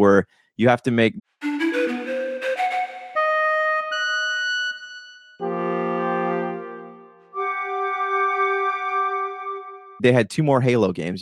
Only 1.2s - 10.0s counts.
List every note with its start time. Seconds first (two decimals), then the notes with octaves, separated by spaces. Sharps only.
1.42 D4
1.60 E4
1.73 B4
1.88 B3
2.06 C5
2.42 C5
2.57 F#5
2.71 F#5
3.16 D#5
3.92 F#6
5.40 F3 A#3 G4
7.34 G4 F#5 D6